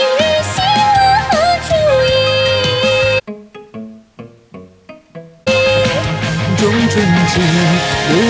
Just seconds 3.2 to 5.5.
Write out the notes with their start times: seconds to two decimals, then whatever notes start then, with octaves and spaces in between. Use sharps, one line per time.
3.28 G#3
3.55 G#4
3.74 A2
4.19 A#2
4.54 F#2
4.89 D#4
5.15 E3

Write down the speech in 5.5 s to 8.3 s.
种春寄轮